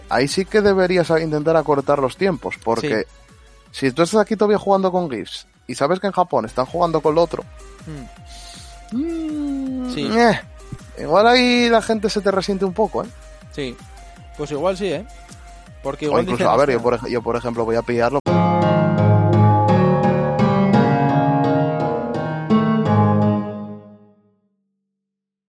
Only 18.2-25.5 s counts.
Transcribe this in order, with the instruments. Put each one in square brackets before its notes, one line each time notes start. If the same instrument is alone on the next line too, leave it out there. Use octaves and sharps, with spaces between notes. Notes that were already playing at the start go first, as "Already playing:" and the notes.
[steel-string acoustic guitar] G#2 F3
D#3
G#2
G#2
D2 F#3
D2 F#3
D2 G3
C#3 A#3
D#3
D#3
E2
D#3
D#3 A3
G#2 G#3
G#3